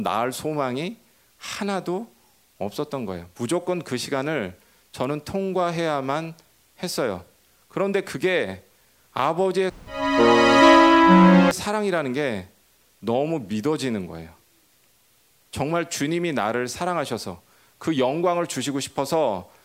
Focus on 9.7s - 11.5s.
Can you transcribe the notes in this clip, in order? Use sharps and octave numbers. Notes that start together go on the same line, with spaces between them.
C#4 D#5 B5
A#2
E4
F3 F#3 C#4 C5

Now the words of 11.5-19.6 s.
사랑이라는 게 너무 믿어지는 거예요. 정말 주님이 나를 사랑하셔서 그 영광을 주시고 싶어서